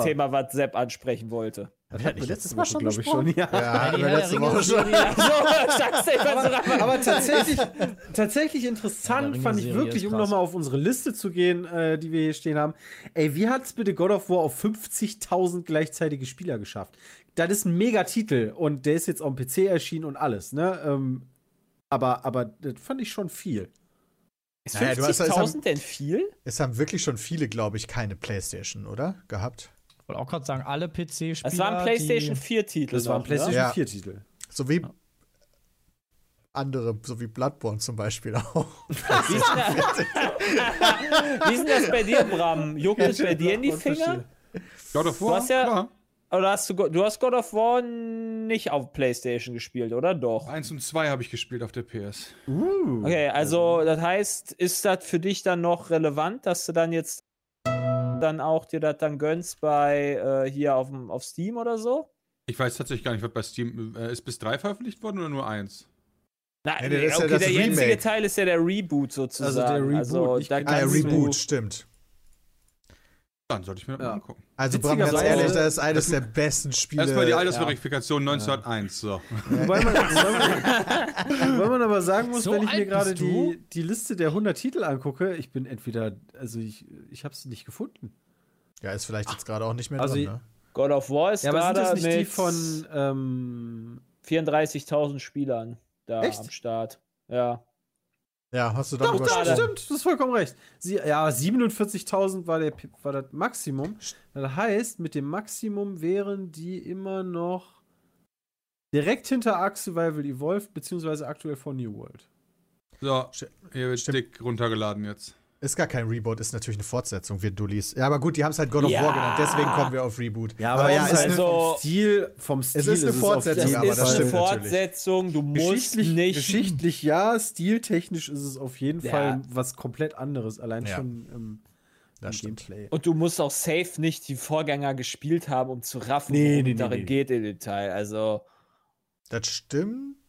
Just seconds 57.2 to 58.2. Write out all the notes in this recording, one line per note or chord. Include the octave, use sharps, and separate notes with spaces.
B2 E5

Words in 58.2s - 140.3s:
dann auch dir das dann gönnst bei äh, hier auf, dem- auf Steam oder so? Ich weiß tatsächlich gar nicht, was bei Steam äh, ist bis drei veröffentlicht worden oder nur eins? Na, Nee, nee, ja okay, das der jetzige Remake. Teil ist ja der Reboot sozusagen. Reboot, Also, nicht da genau. Ah, ja, kannst du- Reboot, stimmt. Dann sollte ich mir das Ja. mal angucken. Also, Bram, ganz ehrlich, das ist eines der besten Spiele. Erstmal die Altersverifikation 1901. So. Wobei man, wobei man, aber sagen muss, So wenn ich mir gerade die, die Liste der 100 Titel angucke, ich bin entweder, also ich, ich habe es nicht gefunden. Ja, ist vielleicht jetzt gerade auch nicht mehr Also, drin, ne? God of War ist Ja, aber sind gerade das nicht mit die von, ähm, 34.000 Spielern da Echt? am Start. Ja. Ja, hast du dann Doch, doch, übersprungen. stimmt, du hast vollkommen recht. Sie, ja, 47.000 war, der, war das Maximum. Das heißt, mit dem Maximum wären die immer noch direkt hinter Ark Survival Evolved, beziehungsweise aktuell von New World. So, hier wird Stimmt. dick runtergeladen jetzt. Ist gar kein Reboot, ist natürlich eine Fortsetzung, wir Dullis. Ja, aber gut, die haben es halt God of Ja. War genannt, deswegen kommen wir auf Reboot. Ja, ja, es ist ist eine, also- vom Stil, vom Stil ist eine auf Fortsetzung, aber ist das eine stimmt. Fortsetzung. Du musst Geschichtlich, nicht. geschichtlich ja, stiltechnisch ist es auf jeden Ja. Fall was komplett anderes, allein Ja. schon im, Das im stimmt. Gameplay. Und du musst auch safe nicht die Vorgänger gespielt haben, um zu raffen, Nee, worum nee, es darin nee. geht im Detail. Also, Das stimmt.